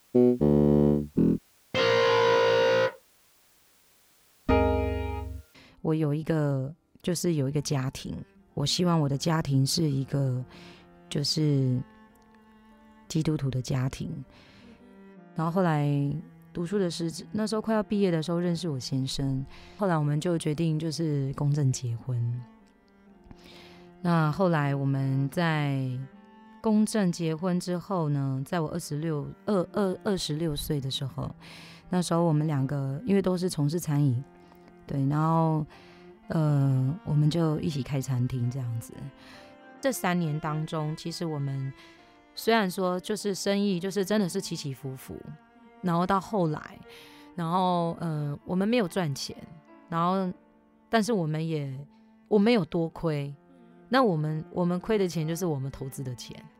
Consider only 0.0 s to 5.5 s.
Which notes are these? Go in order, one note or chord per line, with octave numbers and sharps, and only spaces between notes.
B2
D2
E1
A#4 C5
C#2 F#2 C4 G#4 A#4 D#5